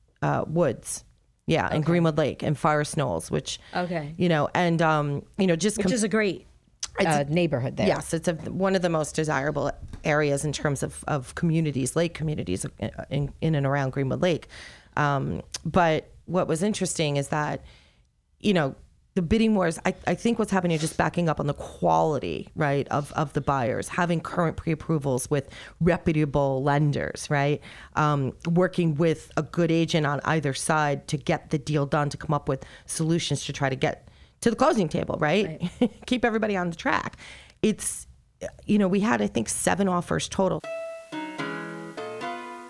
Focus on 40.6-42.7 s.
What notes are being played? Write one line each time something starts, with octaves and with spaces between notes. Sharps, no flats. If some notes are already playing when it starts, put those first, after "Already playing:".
E5
F#3 D#4
E3 G#3 C#4
A#2 A4 D#5
B3 F4 B4